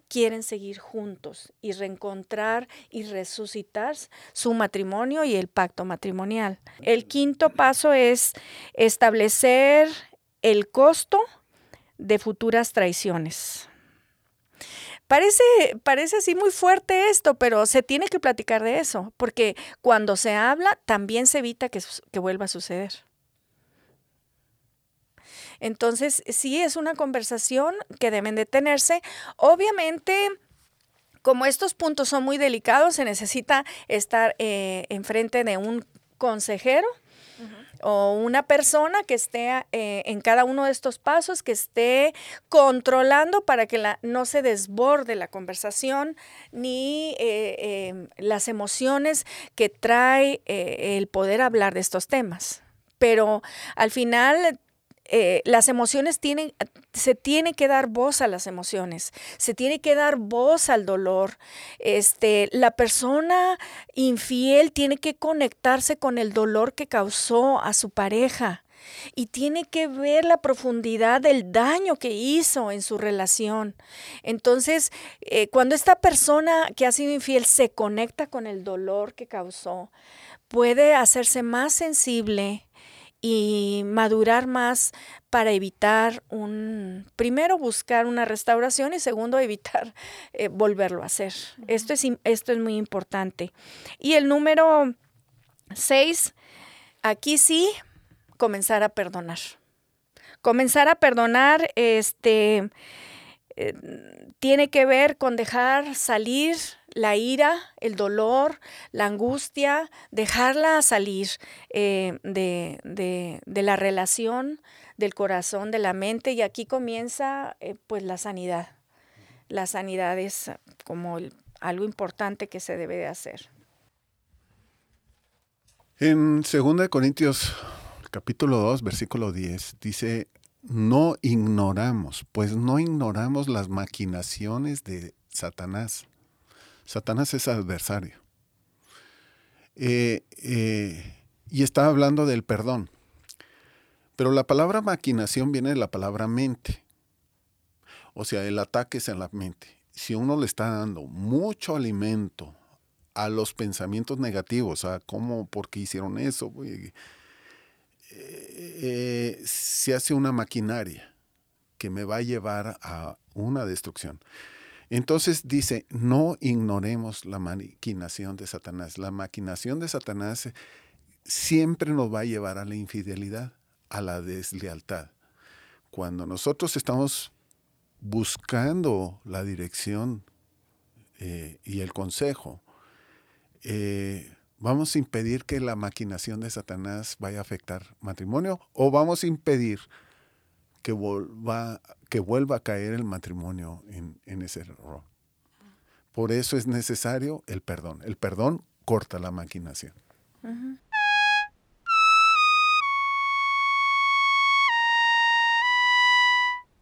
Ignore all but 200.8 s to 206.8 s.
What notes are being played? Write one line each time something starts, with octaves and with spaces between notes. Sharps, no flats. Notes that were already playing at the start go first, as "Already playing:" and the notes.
G#5
E6
D#6
C#6
A#5
B5